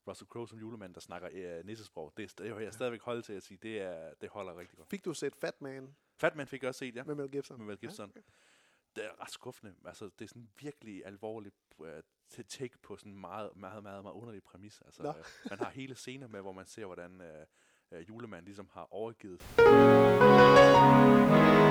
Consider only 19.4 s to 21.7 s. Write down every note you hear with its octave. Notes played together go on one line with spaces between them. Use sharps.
A#4
A#2 F#3 C#4 G#4
C#3 G#3 C#4 F#4 B4
B4
C#5
C#3 G#3 B3 A#5
D#3 G#3 B3 E4